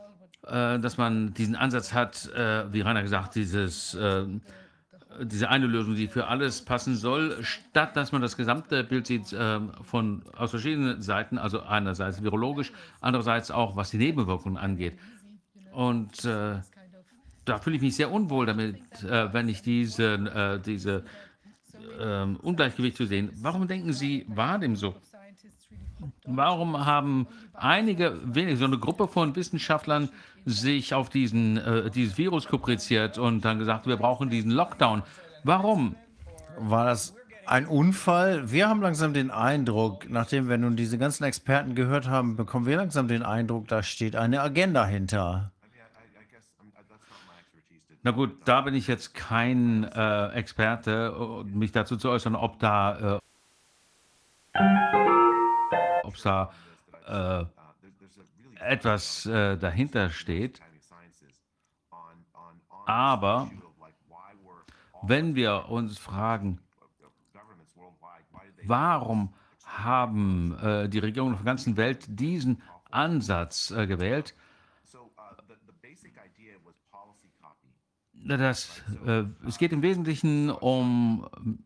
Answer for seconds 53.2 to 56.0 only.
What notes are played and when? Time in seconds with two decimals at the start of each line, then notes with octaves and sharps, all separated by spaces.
54.55 G3 F5 G5
54.76 G#5
54.93 G#4 C5
55.06 F4 A#4 A#5 D6 E6
55.32 A#5
55.72 C5 D#5 F5 A5